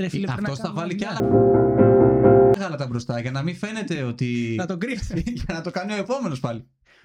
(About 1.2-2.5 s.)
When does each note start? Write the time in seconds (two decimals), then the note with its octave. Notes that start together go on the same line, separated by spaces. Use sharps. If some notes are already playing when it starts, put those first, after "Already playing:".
Already playing: C2 A#2 G3 C4
1.31 A#2 G3 C4
1.54 C2
1.78 A#2 G3 C4
2.00 C2
2.23 A#2 G3 C4